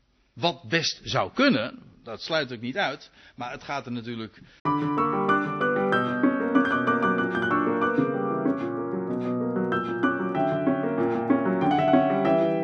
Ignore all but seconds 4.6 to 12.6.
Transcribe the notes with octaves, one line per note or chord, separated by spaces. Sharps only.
D3 B5 D6
D3
A#3 C#6 E6
G3
D4 D6 F#6
D3
B3 D6 F#6
G3
B2 E6 G6
B2
C#4
A#3
C#4 D6 F#6
G6
B2 D6 F#6
A#3 D6 F#6
F#3 D6 F#6
A#2 D6 F#6
A#2 G6
F#6
D4 C#6 E6
A#3
B3 D6 F#6
C#3
G3
E3
C#4
A#2
A#3
F#3
B2
B2
A#3
F#3
A#2 E6 G6
A#2
C#4 D6 F#6
F#3
D3 E5 G5
D3
C#4
A#3
A#2
A#2
C#4
F#3
D3 G5
F#5
D3 E5
F#5
C#4
G3
E3 E5 G5
E3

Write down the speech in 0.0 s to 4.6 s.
Wat best zou kunnen, dat sluit ik niet uit, maar het gaat er natuurlijk